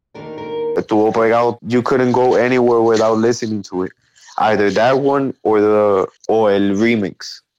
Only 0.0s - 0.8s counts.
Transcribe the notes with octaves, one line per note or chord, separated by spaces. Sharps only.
D#2 D#3 A#3 D4 A#4
A#4